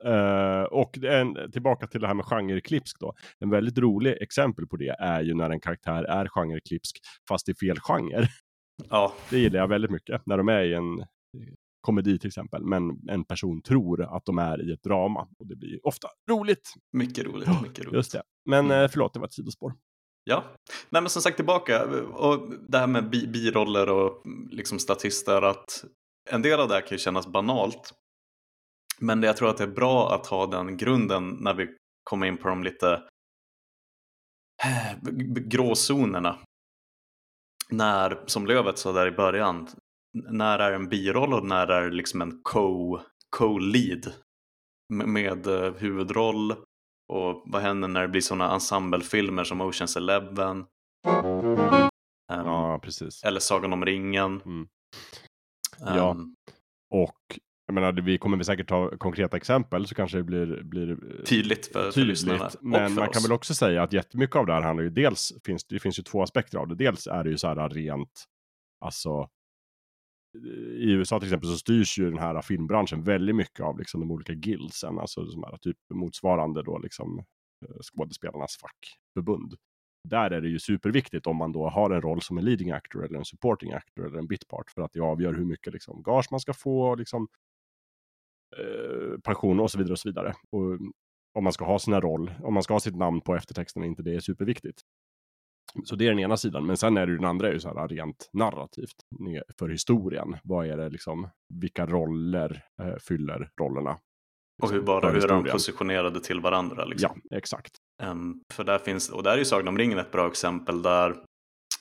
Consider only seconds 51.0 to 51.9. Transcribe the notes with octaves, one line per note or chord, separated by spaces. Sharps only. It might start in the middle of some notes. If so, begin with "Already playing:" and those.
F3 F#3 G#3 A#3 C#5
F#2
A#2
G#2 D#3 A#3
F2 A2 C#4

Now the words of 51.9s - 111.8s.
Um, ja, precis. Eller Sagan om ringen. Mm. Ja, um, och jag menar, vi kommer väl säkert ta konkreta exempel så kanske det blir, blir tydligt för, tydligt. För men man oss. kan väl också säga att jättemycket av det här handlar ju dels, finns, det finns ju två aspekter av det. Dels är det ju så här rent, alltså i USA till exempel så styrs ju den här filmbranschen väldigt mycket av liksom de olika guildsen, alltså de här typ motsvarande då liksom eh, Eh, skådespelarnas fackförbund. Där är det ju superviktigt om man då har en roll som en leading actor eller en supporting actor eller en bitpart för att det avgör hur mycket liksom gage man ska få, liksom, eh, pension och så vidare och så vidare. Och mm, om man ska ha sina roll, om man ska ha sitt namn på eftertexten, inte det är superviktigt. Så det är den ena sidan, men sen är det den andra är ju så här rent narrativt för historien. Vad är det liksom, vilka roller eh, fyller rollerna? Och hur, bara, hur är de positionerade till varandra? Liksom. Ja, exakt. Um, för där finns, och där är ju Sagan om ringen ett bra exempel där